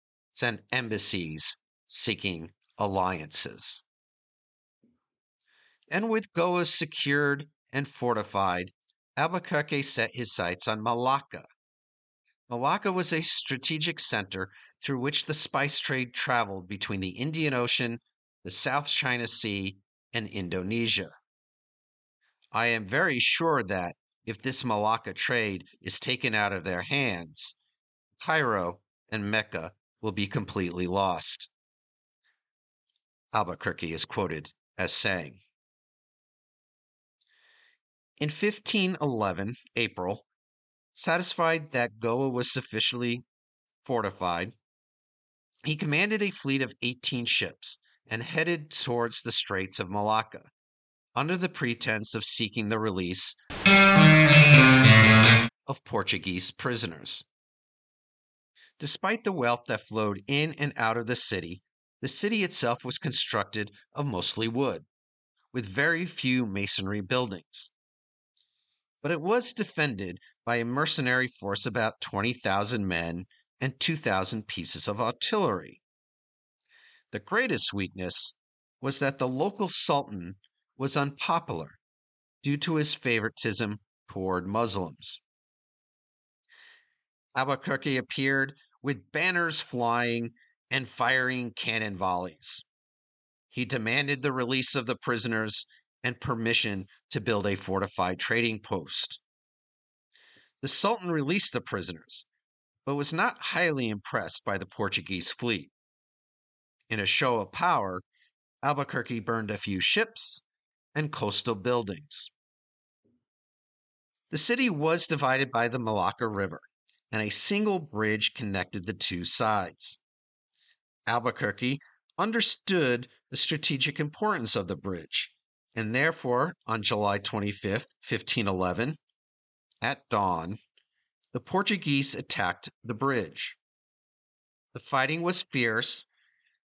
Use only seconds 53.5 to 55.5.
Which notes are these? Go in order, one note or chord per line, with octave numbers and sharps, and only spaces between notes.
G3
D#3
D3
D#3
D3
C3
A2
A2
A#2